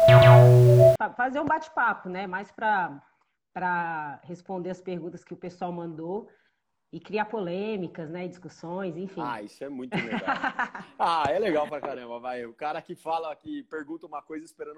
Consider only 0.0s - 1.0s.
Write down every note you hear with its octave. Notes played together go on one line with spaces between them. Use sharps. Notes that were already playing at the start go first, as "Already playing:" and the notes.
Already playing: E5
B2
B2
D5
E5